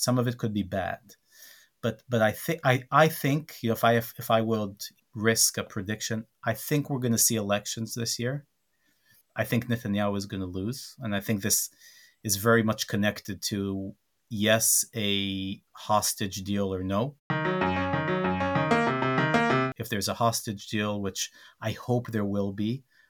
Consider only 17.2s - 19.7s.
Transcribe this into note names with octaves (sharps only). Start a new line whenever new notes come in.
D#3
F#3
F#2
C#4
D#3
F#3
F#2
C#4
D#3
A#3
C3
C3
D#3
A#3
C3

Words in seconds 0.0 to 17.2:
Some of it could be bad, but but I think I I think you know, if I if I would risk a prediction, I think we're going to see elections this year. I think Netanyahu is going to lose, and I think this is very much connected to yes, a hostage deal or no.